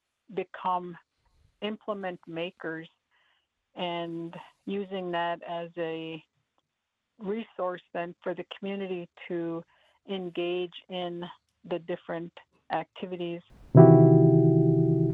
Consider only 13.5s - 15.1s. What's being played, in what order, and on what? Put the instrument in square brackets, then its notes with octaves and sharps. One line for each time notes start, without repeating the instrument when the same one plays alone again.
[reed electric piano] C3 D#3 E3 E4 F#4 G4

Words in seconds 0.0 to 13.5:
become implement makers and using that as a resource then for the community to engage in the different activities